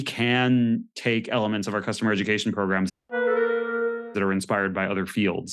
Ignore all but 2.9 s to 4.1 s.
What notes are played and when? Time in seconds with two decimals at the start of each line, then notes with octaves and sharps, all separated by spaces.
3.12 A#3 B4
3.27 A4
3.35 A#4